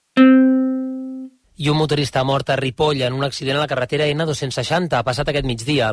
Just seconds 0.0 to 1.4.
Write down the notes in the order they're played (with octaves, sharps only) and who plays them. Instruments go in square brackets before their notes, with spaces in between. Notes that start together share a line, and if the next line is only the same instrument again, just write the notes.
[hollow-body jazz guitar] C4